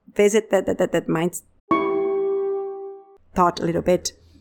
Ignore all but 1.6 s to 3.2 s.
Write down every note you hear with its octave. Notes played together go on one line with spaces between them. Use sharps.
E4 G4 C#6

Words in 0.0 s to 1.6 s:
visit that, that, that, that mind